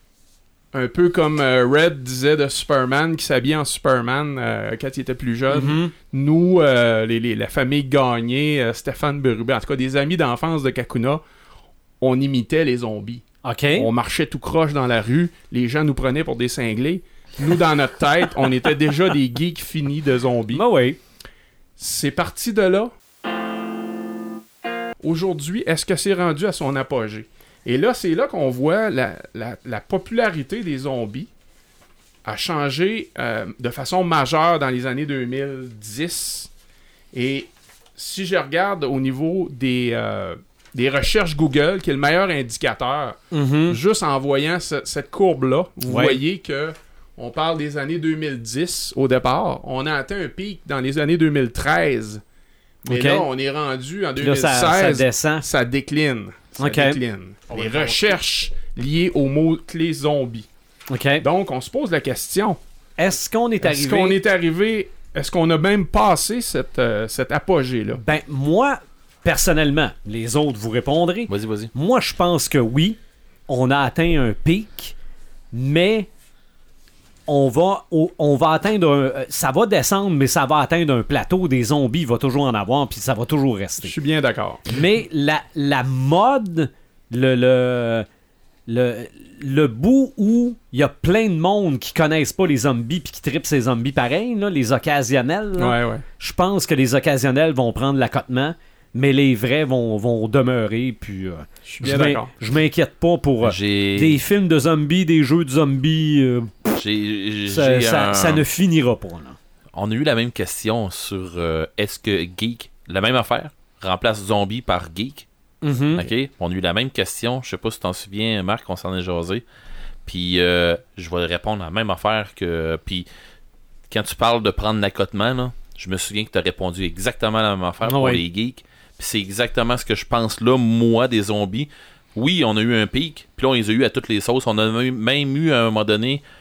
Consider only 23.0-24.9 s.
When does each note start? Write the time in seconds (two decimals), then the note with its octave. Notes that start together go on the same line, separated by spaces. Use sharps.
23.24 A2 F3 A3 C4 F4
24.64 F3 A#3 F4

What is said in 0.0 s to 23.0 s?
un peu comme euh, Red disait de Superman, qui s'habillait en Superman euh, quand il était plus jeune, Mhm. nous, euh, les, les- la famille Gagné, Stéphane Berube, en tout cas des amis d'enfance de Kakuna, on imitait les zombies. On marchait tout croche dans la rue, les gens nous prenaient pour des cinglés. Nous, dans notre tête, on était déjà des geeks finis de zombies. Ben oui. C'est parti de là.